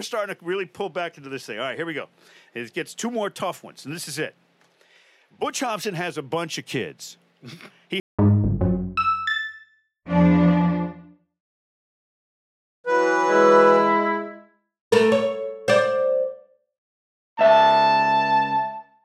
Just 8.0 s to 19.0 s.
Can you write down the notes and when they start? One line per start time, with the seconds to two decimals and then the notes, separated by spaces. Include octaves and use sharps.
8.19 G#2
8.44 G1
8.61 F#2
8.97 E6
9.27 A6
10.07 E2 F3 D4
12.87 E3 F#3 B4
13.29 G#3 E4
14.92 A3 A4 A#4
15.12 C#5
15.68 C5 D5
17.39 C#2 E5 A5